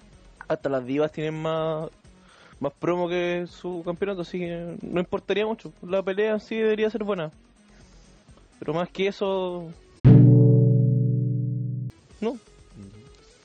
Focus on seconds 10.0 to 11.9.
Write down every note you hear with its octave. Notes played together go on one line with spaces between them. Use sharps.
B2 D3 F#3